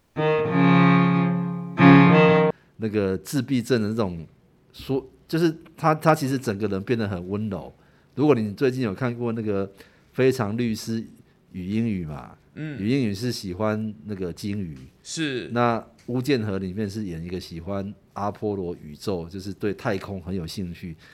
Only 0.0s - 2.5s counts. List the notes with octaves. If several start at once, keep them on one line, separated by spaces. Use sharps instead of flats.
D#3
C#3 F3
C#3 F3
D#3